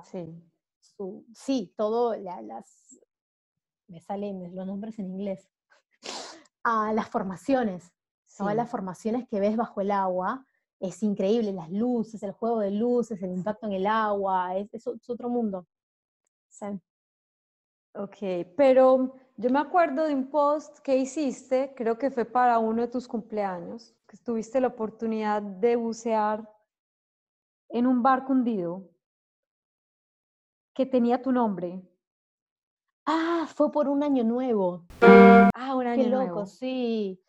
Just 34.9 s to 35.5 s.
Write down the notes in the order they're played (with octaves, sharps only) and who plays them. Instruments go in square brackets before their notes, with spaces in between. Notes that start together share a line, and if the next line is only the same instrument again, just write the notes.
[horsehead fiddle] G3 [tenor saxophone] A#3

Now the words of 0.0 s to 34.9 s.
sí. sí, todo, las, me salen los nombres en inglés, a las formaciones, todas las formaciones que ves bajo el agua, es increíble, las luces, el juego de luces, el impacto en el agua, es, otro mundo. Sí. Ok, pero yo me acuerdo de un post que hiciste, creo que fue para uno de tus cumpleaños, que tuviste la oportunidad de bucear en un barco hundido que tenía tu nombre. Ah, fue por un año nuevo.